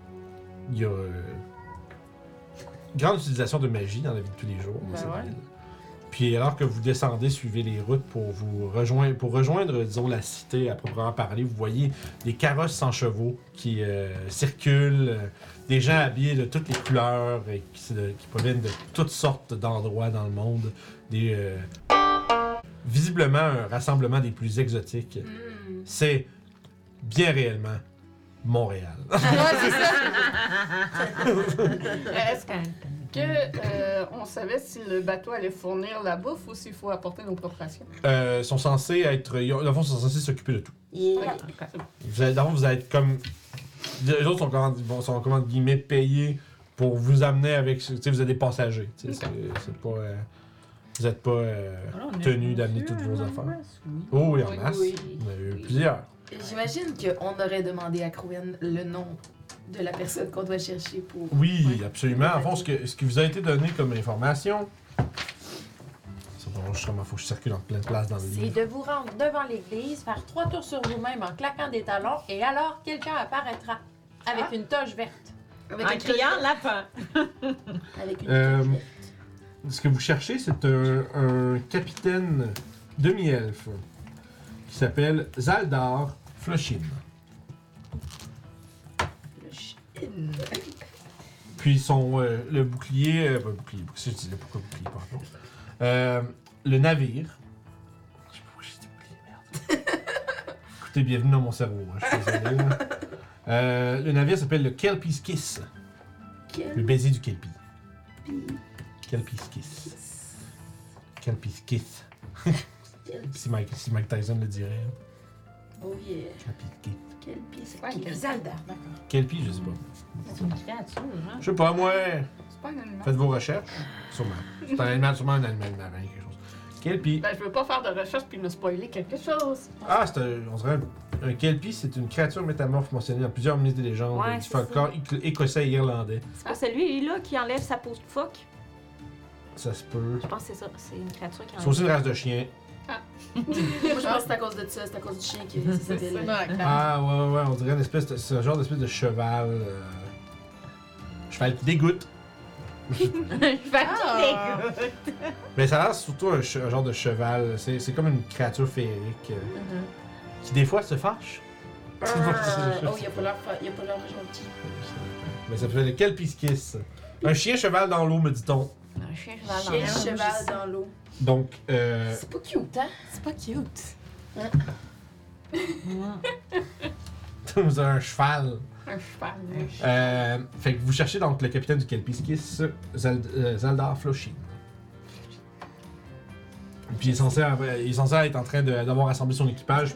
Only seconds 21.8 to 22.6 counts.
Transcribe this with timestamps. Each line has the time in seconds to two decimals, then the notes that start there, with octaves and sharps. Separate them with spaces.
21.90 D3 G4
22.30 A#3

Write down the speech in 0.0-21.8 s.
il y a euh, grande utilisation de magie dans la vie de tous les jours Ben cette ouais. ville. Puis alors que vous descendez, suivez les routes pour vous rejoindre, pour rejoindre, disons, la cité à proprement parler, vous voyez des carrosses sans chevaux qui euh, circulent, euh, des gens habillés de toutes les couleurs et qui, proviennent de toutes sortes d'endroits dans le monde, des euh,